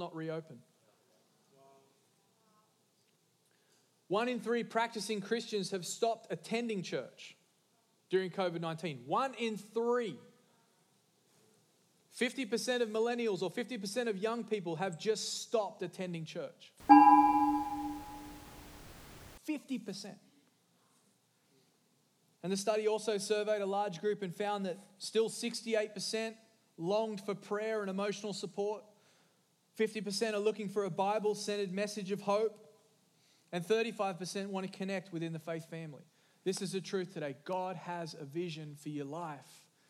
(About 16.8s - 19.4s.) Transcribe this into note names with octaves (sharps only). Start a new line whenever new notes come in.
D4 G#5 B5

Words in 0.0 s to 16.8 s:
not reopen. One in three practicing christians have stopped attending church during covid-19 one in three. 50% of millennials or 50% of young people have just stopped attending church.